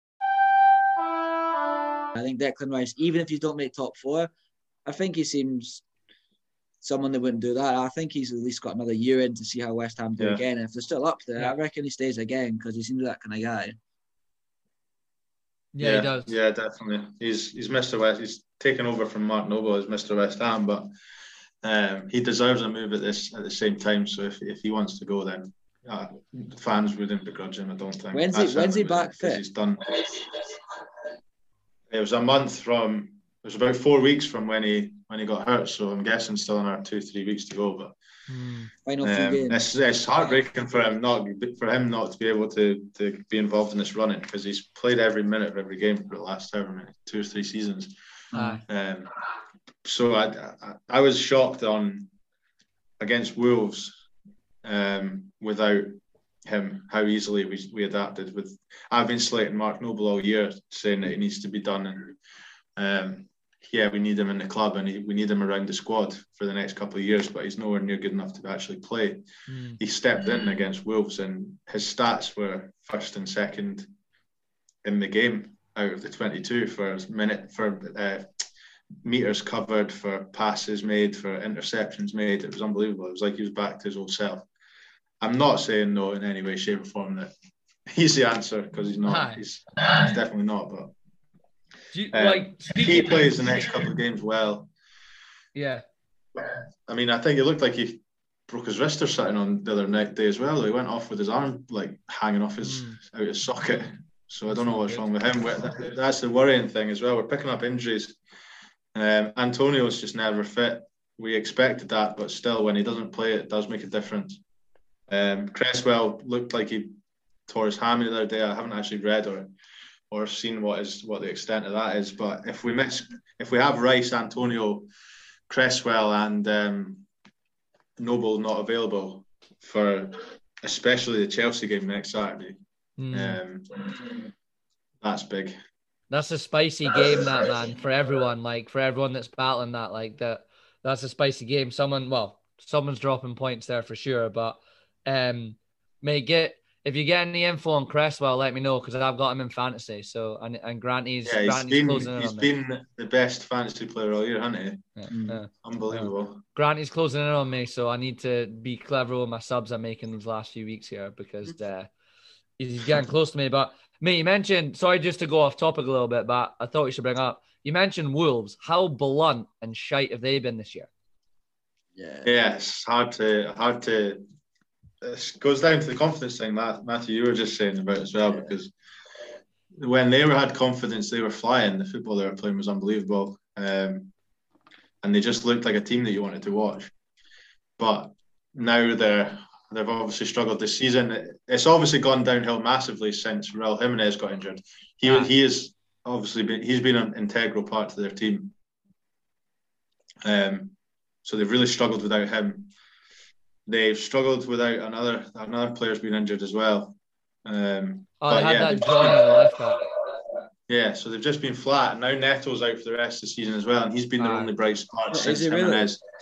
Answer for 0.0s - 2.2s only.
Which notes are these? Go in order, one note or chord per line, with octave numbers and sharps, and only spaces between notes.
G5
E4
D4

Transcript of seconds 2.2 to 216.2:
I think Declan Rice, even if you don't make top four, I think he seems someone that wouldn't do that. I think he's at least got another year in to see how West Ham do yeah. again. If they're still up there, yeah. I reckon he stays again because he seems that kind of guy. Yeah, yeah, he does. Yeah, definitely. He's he's Mr. West. He's taken over from Mark Noble as Mr. West Ham, but um, he deserves a move at this at the same time. So if, if he wants to go, then uh, fans wouldn't begrudge him. I don't think. When's he, when's he back fit? He's done. It was a month from. It was about four weeks from when he when he got hurt. So I'm guessing still another two three weeks to go. But mm. um, it's, it's heartbreaking for him not for him not to be able to to be involved in this running because he's played every minute of every game for the last however many two or three seasons. Um, so I, I, I was shocked on against Wolves um, without him how easily we, we adapted. With I've been slating Mark Noble all year, saying that he needs to be done, and um, yeah, we need him in the club and he, we need him around the squad for the next couple of years, but he's nowhere near good enough to actually play. Mm. He stepped in against Wolves and his stats were first and second in the game out of the 22 for minute for uh, meters covered, for passes made, for interceptions made. It was unbelievable. It was like he was back to his old self. I'm not saying no in any way, shape, or form that he's the answer because he's not. He's, he's definitely not, but you, um, like he plays the next couple of games well. Yeah. I mean, I think it looked like he broke his wrist or something on the other night day as well. He went off with his arm like hanging off his mm. out his socket. So I don't know what's wrong with him. That's the worrying thing as well. We're picking up injuries. Um, Antonio's just never fit. We expected that, but still, when he doesn't play, it does make a difference. Um, Cresswell looked like he tore his hammy the other day. I haven't actually read or or seen what is what the extent of that is. But if we miss, if we have Rice, Antonio, Cresswell, and um, Noble not available for especially the Chelsea game next Saturday, mm. um, that's big. That's a spicy game, that man, for everyone. Like for everyone that's battling that, like that. That's a spicy game. Someone, well, someone's dropping points there for sure, but um, may get if you get any info on Cresswell, let me know because I've got him in fantasy. So and and Granty's yeah, he's Granty's been he's been the best fantasy player all year, hasn't he? Yeah, mm. yeah. Unbelievable. Yeah. Granty's closing in on me, so I need to be clever with my subs I'm making these last few weeks here because uh, he's getting close to me. But me, you mentioned sorry just to go off topic a little bit, but I thought we should bring up. You mentioned Wolves. How blunt and shite have they been this year? Yeah. Yes, hard to hard to it goes down to the confidence thing, Matthew, you were just saying about as well, because when they were, had confidence, they were flying. The football they were playing was unbelievable. Um, and they just looked like a team that you wanted to watch. But now they're they've obviously struggled this season. It's obviously gone downhill massively since Raul Jimenez got injured. He ah. he is obviously been he's been an integral part to their team. Um, so they've really struggled without him. They've struggled without another another player's been injured as well. Um, oh, they had yeah, that John on the left back. Yeah, so they've just been flat. Now Neto's out for the rest of the season as well, and he's been the only bright spot since Jimenez.